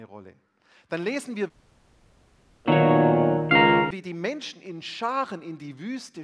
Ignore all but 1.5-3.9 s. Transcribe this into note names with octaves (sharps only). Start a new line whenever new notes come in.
B1 A#2 D#3 F#3 C#5
C#2 A#4 F5